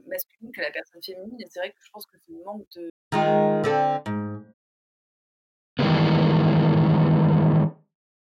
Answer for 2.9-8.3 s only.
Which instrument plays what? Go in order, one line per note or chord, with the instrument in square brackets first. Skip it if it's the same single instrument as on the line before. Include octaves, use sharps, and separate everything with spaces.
[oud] D#3 G#3 F4
D3 C4 A4
G#2
[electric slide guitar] D#3 E3 G3 G#3 A#3 B3